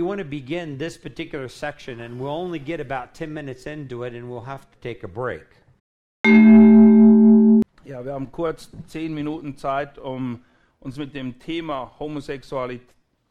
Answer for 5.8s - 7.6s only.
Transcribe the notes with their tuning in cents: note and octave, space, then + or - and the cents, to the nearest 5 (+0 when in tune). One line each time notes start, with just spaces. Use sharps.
A3 +0 D#4 -35 G4 +0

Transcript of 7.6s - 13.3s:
Ja, wir haben kurz zehn Minuten Zeit, um uns mit dem Thema Homosexualität,